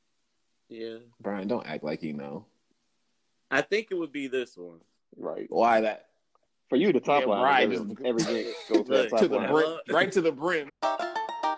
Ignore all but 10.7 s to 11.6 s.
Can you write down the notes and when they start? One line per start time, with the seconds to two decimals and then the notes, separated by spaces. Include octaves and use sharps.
10.82 D#4 G4 C#5 E5
10.99 F4 E5 F5
11.15 A4
11.29 A#5
11.43 D#4 G4 A#4